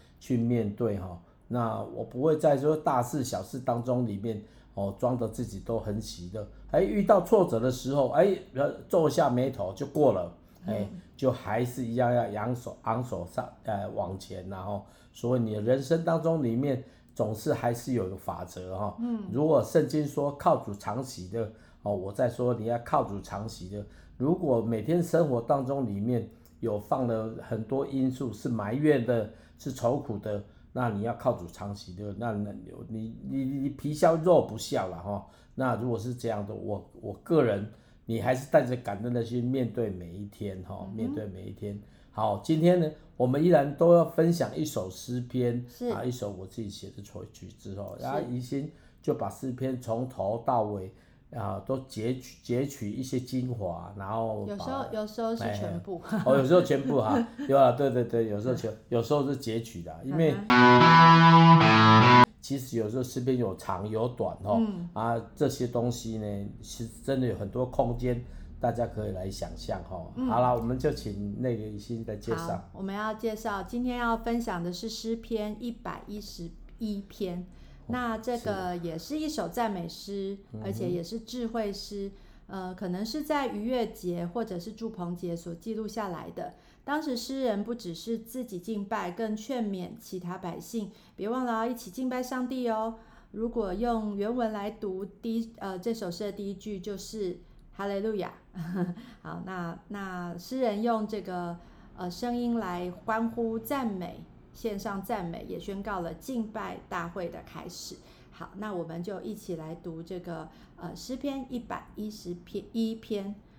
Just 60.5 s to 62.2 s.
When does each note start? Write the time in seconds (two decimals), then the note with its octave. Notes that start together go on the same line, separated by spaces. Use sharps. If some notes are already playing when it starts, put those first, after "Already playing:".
Already playing: B2
60.80 E3
61.61 A2
62.01 B2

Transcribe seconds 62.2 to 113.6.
其实有时候诗篇有长有短哈，嗯、啊，这些东西呢，是真的有很多空间，大家可以来想象哈。嗯、好了，我们就请那个怡心来介绍。我们要介绍今天要分享的是诗篇一百一十一篇，哦、那这个也是一首赞美诗，而且也是智慧诗。呃，可能是在逾越节或者是祝棚节所记录下来的。当时诗人不只是自己敬拜，更劝勉其他百姓，别忘了一起敬拜上帝哦。如果用原文来读第一呃这首诗的第一句就是哈利路亚。好，那那诗人用这个呃声音来欢呼赞美，献上赞美，也宣告了敬拜大会的开始。好，那我们就一起来读这个呃诗篇一百一十篇一篇。